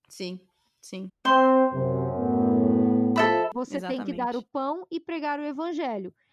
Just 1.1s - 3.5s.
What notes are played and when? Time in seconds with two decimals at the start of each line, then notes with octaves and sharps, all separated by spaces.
1.25 C4 C5 C6
1.73 F#2 C3
2.15 A2 B3
3.16 F3 A4 E5 B5